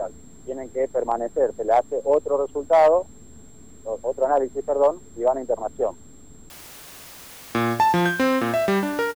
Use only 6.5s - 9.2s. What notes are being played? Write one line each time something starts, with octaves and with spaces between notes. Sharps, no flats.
A#2
A5
F3
G6
C4
A#2
E5
G3
D4
A#4